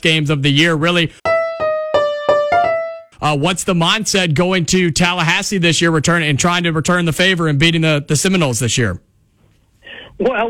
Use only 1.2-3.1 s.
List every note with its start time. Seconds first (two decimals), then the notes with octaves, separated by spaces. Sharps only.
1.25 E5
1.60 D#5
1.94 D5
2.29 D5
2.52 F5
2.64 E5